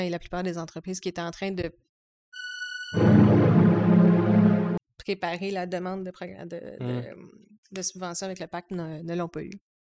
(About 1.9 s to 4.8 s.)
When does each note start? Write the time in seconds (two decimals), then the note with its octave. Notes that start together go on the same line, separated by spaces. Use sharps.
2.32 F#6
2.92 G2 A#2 D3 E3 F3 G#3
3.48 A2 F3 G#3